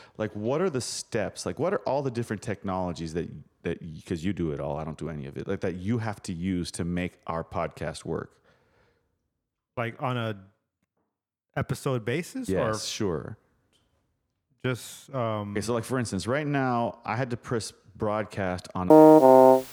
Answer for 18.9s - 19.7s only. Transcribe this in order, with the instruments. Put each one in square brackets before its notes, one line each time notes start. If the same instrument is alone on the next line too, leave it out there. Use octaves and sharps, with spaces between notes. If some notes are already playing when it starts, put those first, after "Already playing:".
Already playing: [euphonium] D#3
C3